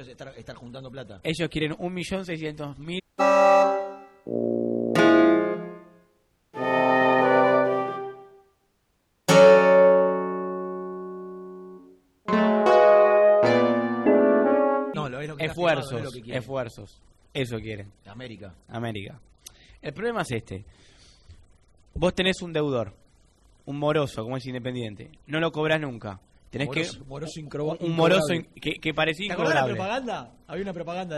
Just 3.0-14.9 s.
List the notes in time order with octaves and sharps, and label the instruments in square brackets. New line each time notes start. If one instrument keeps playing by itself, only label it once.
[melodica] G3 C#4 G4 E6
[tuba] A#1
[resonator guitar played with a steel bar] F3 G#3 [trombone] E4
[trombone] C3 [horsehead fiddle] A4 D#5
[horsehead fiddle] B4 D5
G4
[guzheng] F#3 C#4 A4 D5 D#5
[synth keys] F#3 A3 [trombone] G#3 [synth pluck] C6
[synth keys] F#4 [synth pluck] B4 F5 G#5 [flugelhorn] D#5
[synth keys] A#2 B3 D5
[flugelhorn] A3 [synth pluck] C4 D#4 G#4 [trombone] D4
[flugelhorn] C#4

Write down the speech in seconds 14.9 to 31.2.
No, esfuerzos, firmado, esfuerzos. Eso quieren, América. América. El problema es este. Vos tenés un deudor, un moroso, como es independiente. No lo cobras nunca. Tenés Moroso- que moroso incroba- un moroso in- que, que parecía ¿Te acordás de la propaganda? Había una propaganda